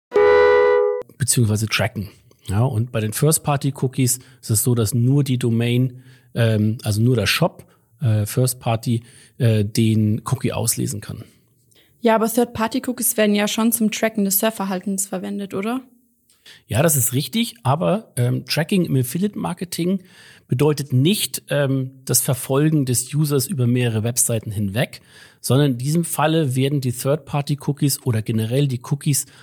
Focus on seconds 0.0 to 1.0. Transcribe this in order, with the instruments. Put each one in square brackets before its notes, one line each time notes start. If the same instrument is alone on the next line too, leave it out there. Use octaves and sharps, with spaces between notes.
[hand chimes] G#4 [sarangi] B4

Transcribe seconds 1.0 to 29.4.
beziehungsweise tracken. Ja, und bei den First-Party-Cookies ist es so, dass nur die Domain, ähm, also nur der Shop äh, First-Party, äh, den Cookie auslesen kann. Ja, aber Third-Party-Cookies werden ja schon zum Tracken des Surfverhaltens verwendet, oder? Ja, das ist richtig, aber ähm, Tracking im Affiliate-Marketing bedeutet nicht ähm, das Verfolgen des Users über mehrere Webseiten hinweg, sondern in diesem Falle werden die Third-Party-Cookies oder generell die Cookies